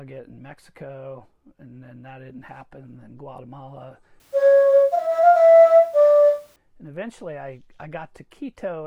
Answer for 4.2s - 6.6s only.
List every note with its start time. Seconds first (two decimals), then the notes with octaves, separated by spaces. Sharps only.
4.33 C#5
4.92 F5
4.97 E5
5.09 E5
5.22 F5
5.34 E5
5.94 D5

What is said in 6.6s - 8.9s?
and eventually I I got to Quito,